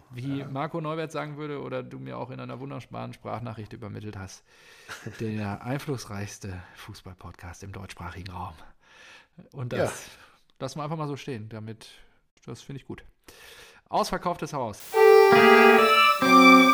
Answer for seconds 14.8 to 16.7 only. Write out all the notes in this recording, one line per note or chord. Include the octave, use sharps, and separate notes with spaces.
G4 A4
A3 A#3 G#4
D5 E6
F#3 C4 D6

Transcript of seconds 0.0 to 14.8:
Wie Marco Neubert sagen würde oder du mir auch in einer wunderbaren Sprachnachricht übermittelt hast, der einflussreichste Fußball-Podcast im deutschsprachigen Raum. Und das lassen wir einfach mal so stehen. Damit, das finde ich gut. Ausverkauftes Haus.